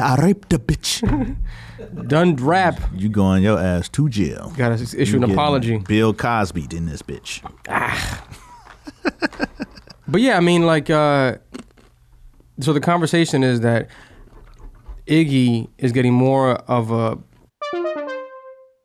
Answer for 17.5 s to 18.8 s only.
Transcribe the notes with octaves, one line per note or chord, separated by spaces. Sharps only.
D5
F4
D#5
D4
C5